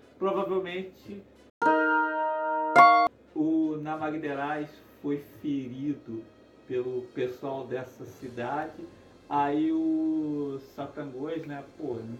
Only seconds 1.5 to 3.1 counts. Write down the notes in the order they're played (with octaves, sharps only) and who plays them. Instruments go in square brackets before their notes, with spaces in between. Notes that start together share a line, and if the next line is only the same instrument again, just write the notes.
[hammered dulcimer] D#4 A#4
[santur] F5 C#6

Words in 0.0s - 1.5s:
Provavelmente